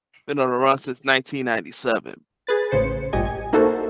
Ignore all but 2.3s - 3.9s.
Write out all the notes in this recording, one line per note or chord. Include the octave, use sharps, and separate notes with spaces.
G#4 B4 A6
A1 C#3 C5 C#7
A1 G2 A#2 G4 D#5 G#5
G#5
A#3 D#4 E4 F#4 A4 C5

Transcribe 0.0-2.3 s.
been on the run since 1997.